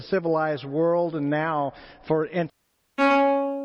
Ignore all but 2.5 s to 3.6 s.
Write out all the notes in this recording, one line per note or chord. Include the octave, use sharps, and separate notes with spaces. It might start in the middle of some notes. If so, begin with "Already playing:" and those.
C#4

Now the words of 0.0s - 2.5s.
civilized world and now for, and